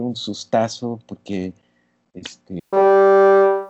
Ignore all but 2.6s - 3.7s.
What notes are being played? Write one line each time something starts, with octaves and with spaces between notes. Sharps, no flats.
G3